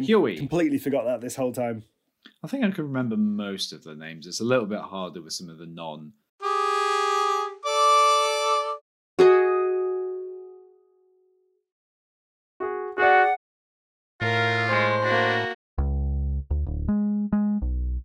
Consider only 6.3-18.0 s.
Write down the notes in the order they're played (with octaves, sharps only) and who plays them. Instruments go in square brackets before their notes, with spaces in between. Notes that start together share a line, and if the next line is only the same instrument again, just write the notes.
[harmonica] G4 G#4
A4 D5 D6
[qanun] F#4 G#4 D#5
[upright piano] F#4 G#4
[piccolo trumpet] F#4 [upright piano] G#4 D5 [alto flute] F#5
[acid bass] A2 [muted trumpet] F4 [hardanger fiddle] A#4 [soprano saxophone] F5
[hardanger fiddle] G#3 [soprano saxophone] C5
[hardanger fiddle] A#3 F#4 [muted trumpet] D4
[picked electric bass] C#2
D2
D1
G#3
G#3
B1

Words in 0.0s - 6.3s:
Huey. Completely forgot that this whole time. I think I can remember most of the names. It's a little bit harder with some of the non